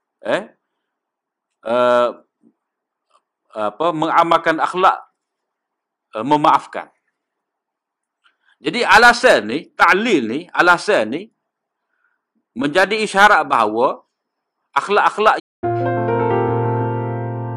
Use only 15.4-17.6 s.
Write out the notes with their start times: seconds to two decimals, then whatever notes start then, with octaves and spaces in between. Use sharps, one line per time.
15.63 A#2 F4
15.80 C4
15.86 C5
15.97 A3
16.08 A#4
16.14 C4
16.19 A4
16.30 A#2 G4
16.47 A#2
16.64 A3
16.80 A#2